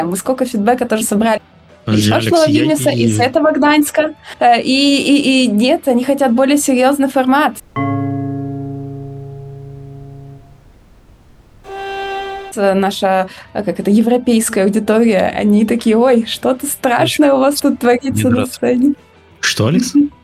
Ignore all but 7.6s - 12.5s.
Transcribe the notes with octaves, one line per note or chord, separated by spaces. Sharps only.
A2 C#3
G4